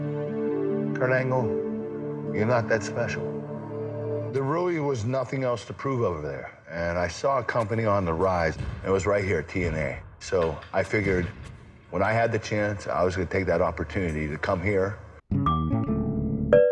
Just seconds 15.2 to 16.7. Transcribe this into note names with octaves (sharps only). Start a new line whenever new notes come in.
G2 C#3
D#2 D6
A2 C#4
D1 C#2 A3
B4 D5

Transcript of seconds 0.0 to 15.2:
Kurt Angle, you're not that special. There really was nothing else to prove over there. And I saw a company on the rise. and It was right here, at TNA. So I figured when I had the chance, I was going to take that opportunity to come here